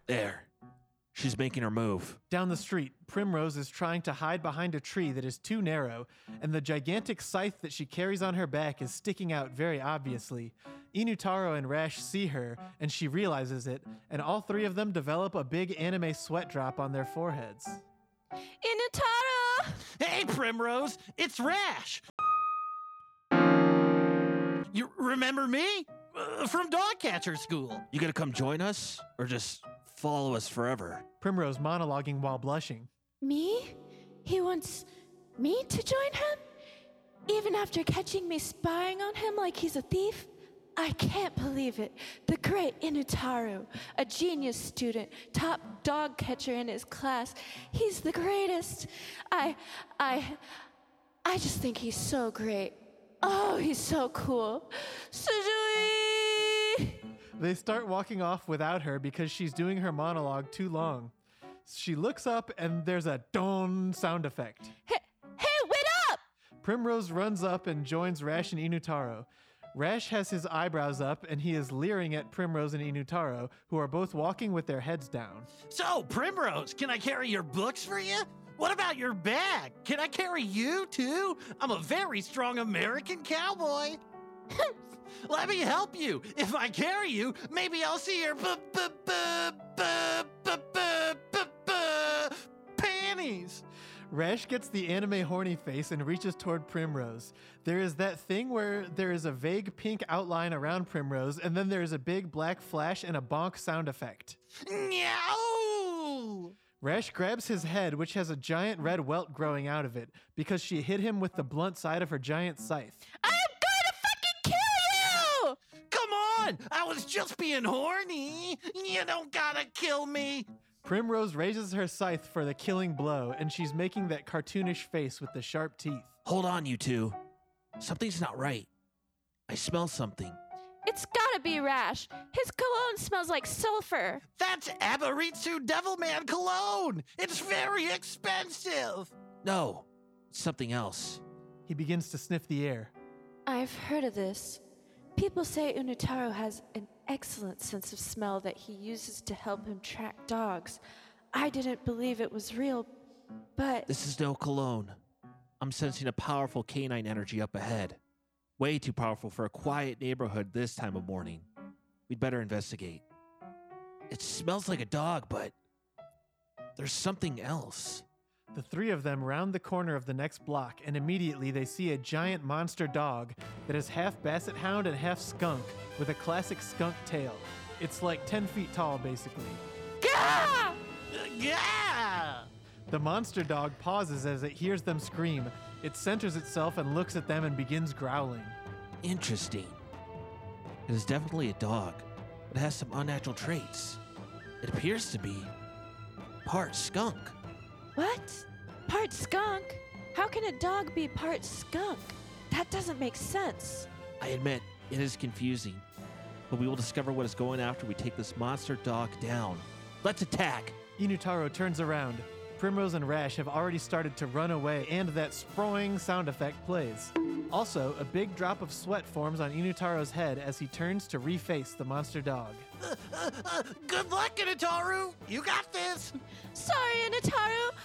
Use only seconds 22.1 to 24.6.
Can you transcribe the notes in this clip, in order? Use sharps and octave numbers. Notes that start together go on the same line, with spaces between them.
D#6
D#3 F3 A#3 C4 C#4